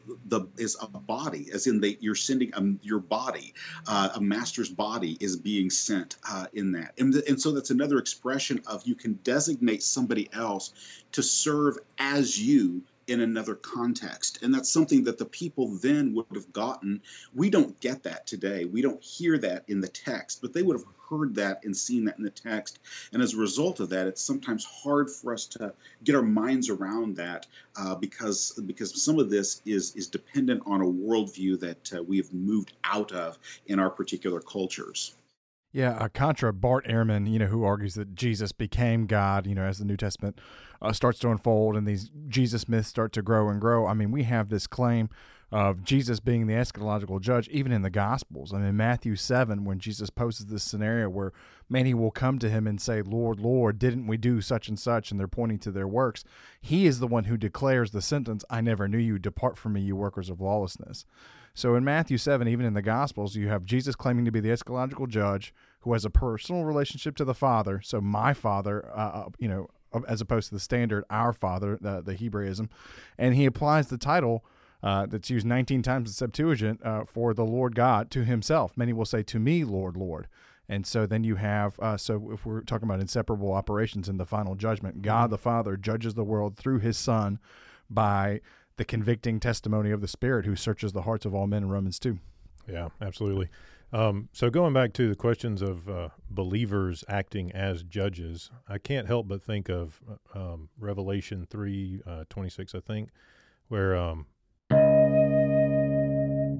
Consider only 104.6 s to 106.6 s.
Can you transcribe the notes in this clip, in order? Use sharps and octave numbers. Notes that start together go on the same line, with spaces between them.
C#2 D#5